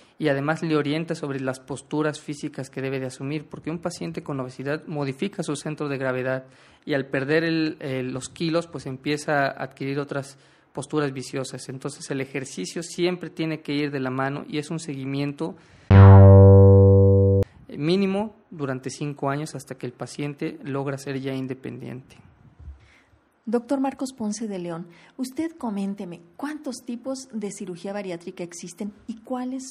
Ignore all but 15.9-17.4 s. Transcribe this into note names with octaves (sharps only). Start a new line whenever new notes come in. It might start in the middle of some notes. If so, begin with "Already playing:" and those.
G2